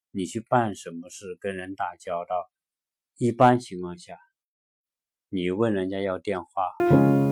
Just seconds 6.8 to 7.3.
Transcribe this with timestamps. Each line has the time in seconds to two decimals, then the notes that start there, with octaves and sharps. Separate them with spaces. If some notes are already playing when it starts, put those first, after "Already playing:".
Already playing: F4
6.90 C#3 G#3 C#4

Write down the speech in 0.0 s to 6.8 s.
你去办什么事，跟人打交道，一般情况下，你问人家要电话，